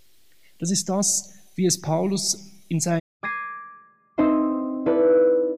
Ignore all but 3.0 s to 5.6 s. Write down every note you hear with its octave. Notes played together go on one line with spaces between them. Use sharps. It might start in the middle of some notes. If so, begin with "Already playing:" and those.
D6 G#6 A#6 C7 D#7
C4 D#4 C5 D#5 E5 C6
E4 A4 B4 D5